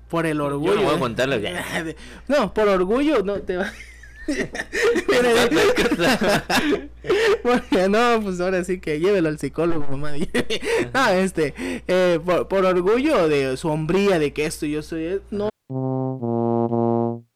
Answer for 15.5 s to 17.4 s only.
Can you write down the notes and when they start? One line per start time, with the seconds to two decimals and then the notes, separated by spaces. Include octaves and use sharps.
15.70 C3
16.21 A#2
16.70 A#2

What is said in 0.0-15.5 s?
Por el Yo orgullo. no voy a contarles ya. no, por orgullo no te va. Bueno, no, pues ahora sí que llévelo al psicólogo, mamá. no, este, eh, por, por orgullo de su hombría, de que esto yo soy, no